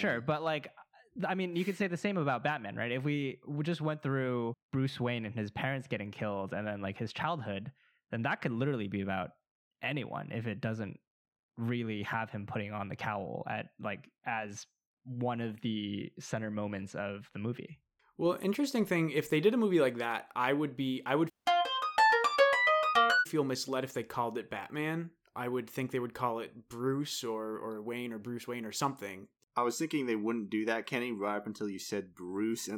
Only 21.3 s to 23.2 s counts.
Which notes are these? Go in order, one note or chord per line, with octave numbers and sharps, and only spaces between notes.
F4
C5
D#6
A5
A#4
D6
C#5
B5
D#5
D#6
A#3
F#6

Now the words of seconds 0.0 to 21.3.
sure, but like, I mean, you could say the same about Batman, right? If we, we just went through Bruce Wayne and his parents getting killed, and then like his childhood, then that could literally be about anyone if it doesn't really have him putting on the cowl at like as one of the center moments of the movie. Well, interesting thing, if they did a movie like that, I would be I would